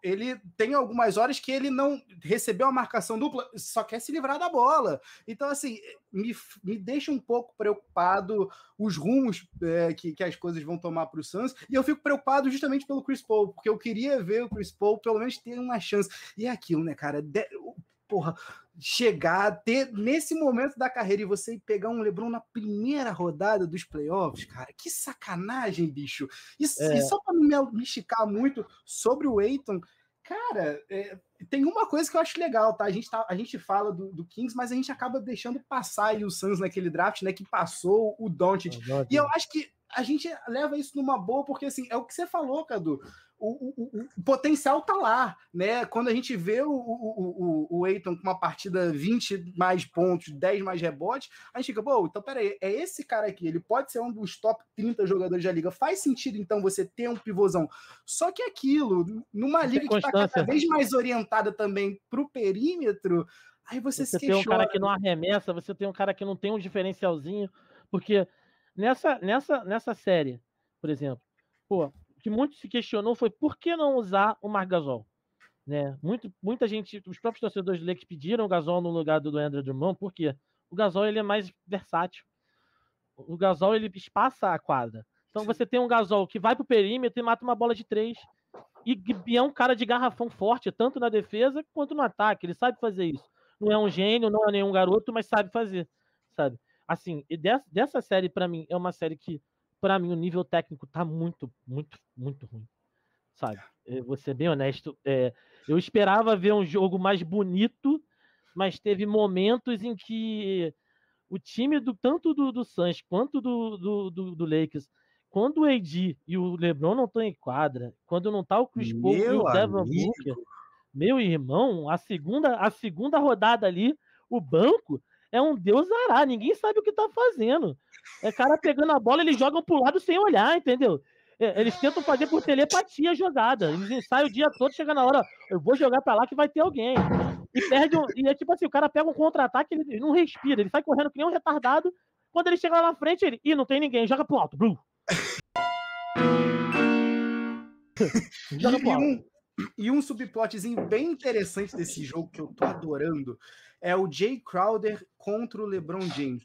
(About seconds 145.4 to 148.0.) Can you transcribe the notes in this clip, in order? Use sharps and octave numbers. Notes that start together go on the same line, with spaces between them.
F5 B5
A#2 E3 B3
A#3 D4 F#4 G6 E7